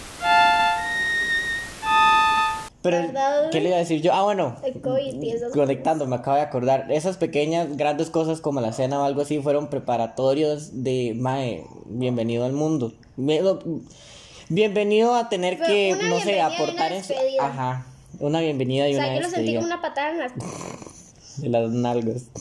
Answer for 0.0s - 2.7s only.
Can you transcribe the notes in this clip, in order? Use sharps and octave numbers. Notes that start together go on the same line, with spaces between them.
F5 A5
A#6
A5 D#6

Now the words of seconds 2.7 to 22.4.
Pero, ¿verdad? ¿qué le iba a decir yo? Ah, bueno, El COVID y esas conectando, me acabo de acordar. Esas pequeñas, grandes cosas como la cena o algo así fueron preparatorios de, mae, bienvenido al mundo. Bienvenido- a tener que, no sé, aportar en su... Ajá, una bienvenida y O sea, una yo lo sentí como una patada en las... de las nalgas.